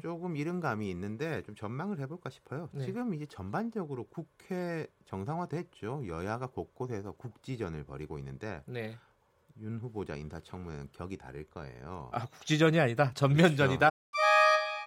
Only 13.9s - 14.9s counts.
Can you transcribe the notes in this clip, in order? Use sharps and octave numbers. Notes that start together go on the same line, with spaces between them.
D#5 G#5 D6